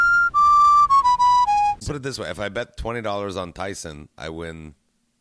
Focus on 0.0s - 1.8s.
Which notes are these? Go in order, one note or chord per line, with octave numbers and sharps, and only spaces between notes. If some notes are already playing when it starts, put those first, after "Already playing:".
Already playing: F6
D6
C#6
B5
B5
G#5